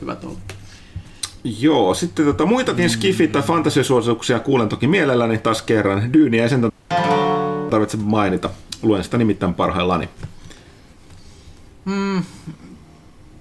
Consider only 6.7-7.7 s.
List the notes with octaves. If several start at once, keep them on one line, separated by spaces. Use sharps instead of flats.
F3
G3
D3
F#3